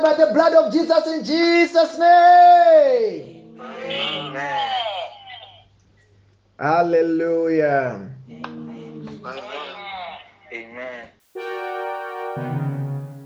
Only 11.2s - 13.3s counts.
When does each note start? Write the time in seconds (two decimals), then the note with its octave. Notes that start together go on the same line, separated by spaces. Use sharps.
11.35 F#4 A#4 D5 G5
12.36 C3 D#3 B3
12.53 C#3